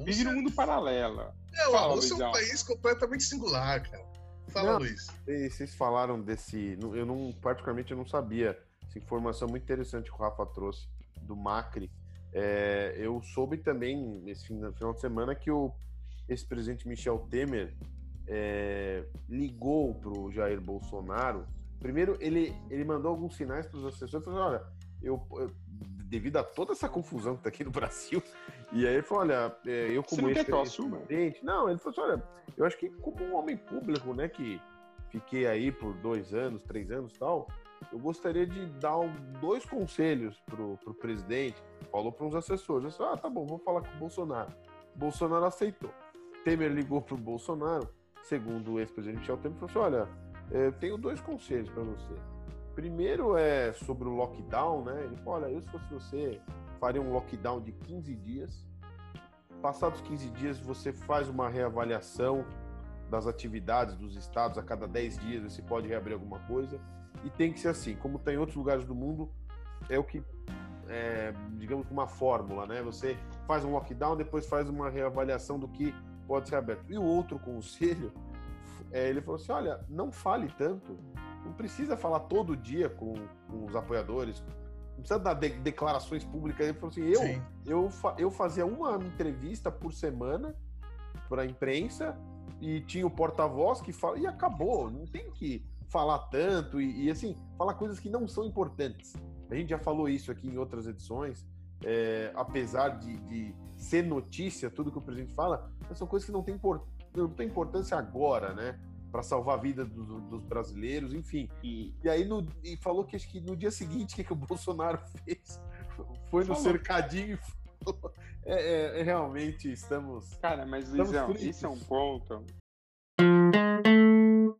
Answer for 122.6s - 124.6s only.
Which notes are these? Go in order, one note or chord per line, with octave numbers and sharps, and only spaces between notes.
F3
G#3
A3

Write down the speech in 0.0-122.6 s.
vive num mundo paralelo. Não, Fala, a Rússia Luizão. é um país completamente singular, cara. Fala, não, Luiz. Vocês falaram desse. Eu não, particularmente, eu não sabia. Essa informação muito interessante que o Rafa trouxe do Macri. É, eu soube também, nesse final de semana, que o ex-presidente Michel Temer é, ligou para o Jair Bolsonaro Primeiro, ele, ele mandou alguns sinais para os assessores, falou, olha, eu, eu, devido a toda essa confusão que está aqui no Brasil, e aí ele falou, olha, é, eu como Você não quer não, ele falou assim, olha, eu acho que como um homem público, né, que fiquei aí por dois anos, três anos tal, eu gostaria de dar dois conselhos pro, pro presidente, falou para uns assessores, eu disse, ah, tá bom, vou falar com o Bolsonaro. Bolsonaro aceitou. Temer ligou pro Bolsonaro, segundo o ex-presidente Michel Temer, falou assim, olha, eu tenho dois conselhos para você. Primeiro é sobre o lockdown, né? Ele falou, olha, eu se fosse você, faria um lockdown de 15 dias. Passados 15 dias, você faz uma reavaliação das atividades dos estados a cada 10 dias, você pode reabrir alguma coisa. E tem que ser assim, como tem em outros lugares do mundo, é o que, é, digamos, uma fórmula, né? Você faz um lockdown, depois faz uma reavaliação do que pode ser aberto. E o outro conselho, é, ele falou assim: olha, não fale tanto, não precisa falar todo dia com, com os apoiadores, não precisa dar de, declarações públicas. Ele falou assim: eu, eu, eu fazia uma entrevista por semana para a imprensa e tinha o porta-voz que fala, e acabou, não tem que falar tanto e, e, assim, falar coisas que não são importantes. A gente já falou isso aqui em outras edições, é, apesar de, de, ser notícia, tudo que o presidente fala, são coisas que não têm, não têm importância agora, né? Para salvar a vida do, dos brasileiros, enfim. E, e aí no, e falou que acho que no dia seguinte, o que, que o Bolsonaro fez? Foi no falou. cercadinho e é, é, é, realmente estamos. Cara, mas Luizão, isso é um ponto